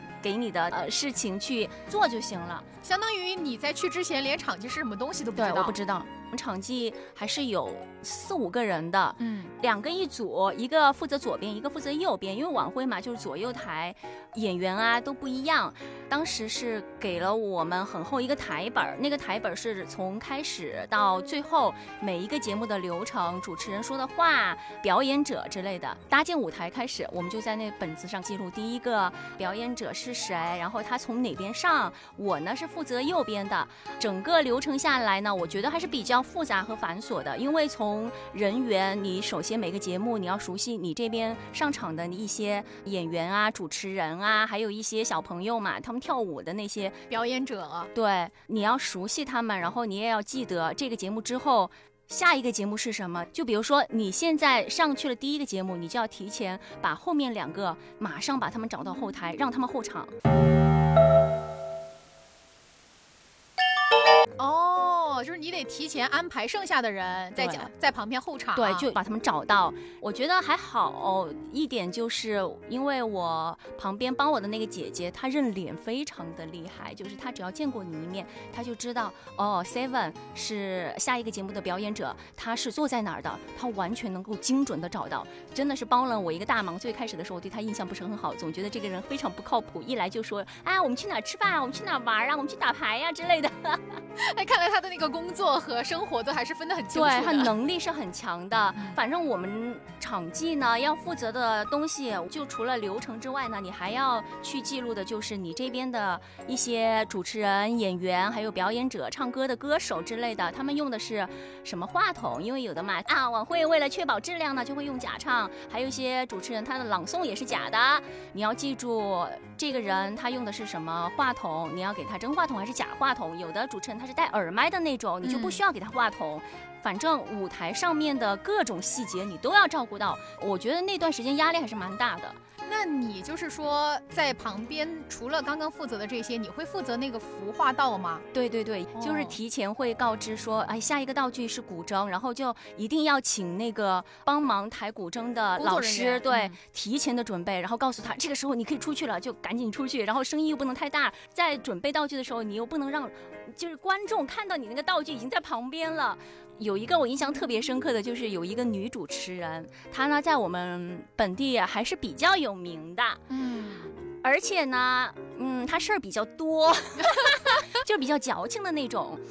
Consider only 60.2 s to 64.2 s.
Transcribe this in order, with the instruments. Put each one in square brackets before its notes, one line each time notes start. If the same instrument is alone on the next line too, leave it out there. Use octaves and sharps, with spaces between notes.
[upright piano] D#2
[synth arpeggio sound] E5
[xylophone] F#5 A6 F7 G7
D6 A6
A#4 D5 A5 B5
D#5 F#5 G5 A5 B5 D6